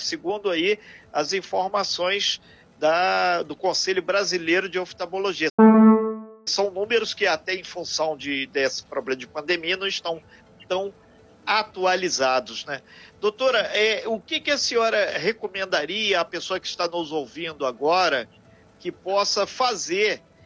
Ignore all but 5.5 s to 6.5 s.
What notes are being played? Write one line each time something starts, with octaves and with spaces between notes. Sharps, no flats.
A3
A3